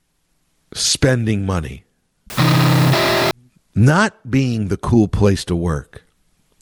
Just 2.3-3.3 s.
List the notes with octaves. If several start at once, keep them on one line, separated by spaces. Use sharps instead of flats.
C3 E3 D#4
F4 G4 C#5 D#5 E5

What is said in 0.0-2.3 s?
spending money.